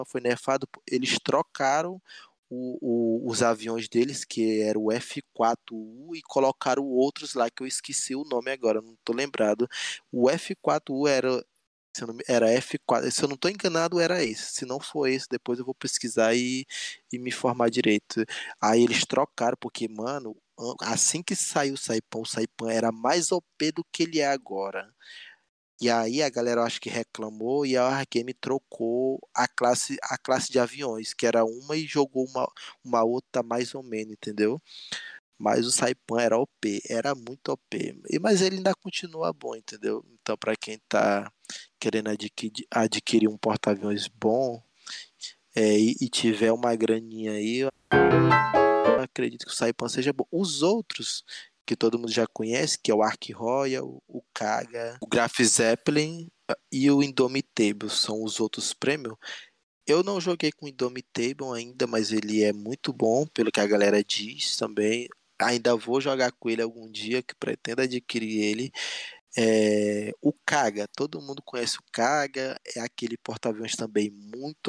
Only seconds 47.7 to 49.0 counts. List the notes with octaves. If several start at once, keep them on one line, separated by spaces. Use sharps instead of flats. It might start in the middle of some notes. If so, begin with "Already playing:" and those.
C#2 C#3 F3 F#5 G6
C3 E3
A5 C6 E6 G6 B6
E4 G#4 C#5
A#3 A4 C5 D5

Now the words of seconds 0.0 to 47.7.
foi nerfado. Eles trocaram o, o, os aviões deles, que era o F4U, e colocaram outros lá que eu esqueci o nome agora, não tô lembrado. O F4U era. Se eu não, era F4, se eu não tô enganado, era esse. Se não for esse, depois eu vou pesquisar e, e me informar direito. Aí eles trocaram, porque, mano, assim que saiu o Saipan, o Saipan era mais OP do que ele é agora. E aí a galera acho que reclamou e a Wargame trocou a classe, a classe de aviões, que era uma e jogou uma, uma outra mais ou menos, entendeu? Mas o Saipan era OP, era muito OP. E, mas ele ainda continua bom, entendeu? Então para quem tá querendo adquirir, adquirir um porta-aviões bom é, e, e, tiver uma graninha aí, eu